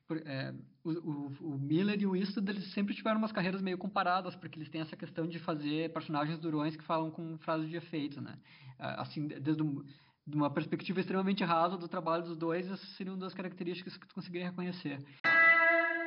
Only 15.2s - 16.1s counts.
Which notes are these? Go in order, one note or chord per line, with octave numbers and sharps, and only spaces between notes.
E4